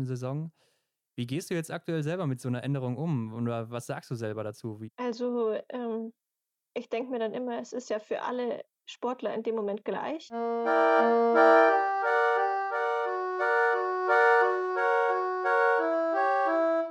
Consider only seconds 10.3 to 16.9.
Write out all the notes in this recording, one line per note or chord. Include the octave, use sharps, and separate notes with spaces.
A#3
E4 A#4 D5 G5
A#3
E4 A#4 D5 G5
G4
A#4 D5 F#5
G4
A#4 D5 F#5
F#4
A#4 D5 F#5
F#4
A#4 D5 F#5
F#4
A#4 C#5 F#5
F#4
A#4 C#5 F#5
E4
G4 C#5
E4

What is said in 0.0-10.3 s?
Saison. Wie gehst du jetzt aktuell selber mit so einer Änderung um? Und was sagst du selber dazu? Wie also, ähm, ich denke mir dann immer, es ist ja für alle Sportler in dem Moment gleich.